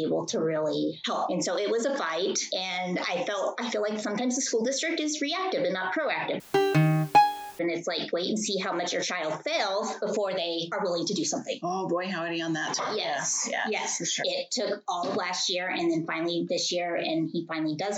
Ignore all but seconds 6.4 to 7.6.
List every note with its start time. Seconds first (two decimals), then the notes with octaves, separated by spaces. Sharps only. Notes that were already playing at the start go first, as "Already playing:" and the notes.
6.54 G4
6.74 D#3
7.15 G#5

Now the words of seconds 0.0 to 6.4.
able to really help. And so it was a fight. And I felt, I feel like sometimes the school district is reactive and not proactive.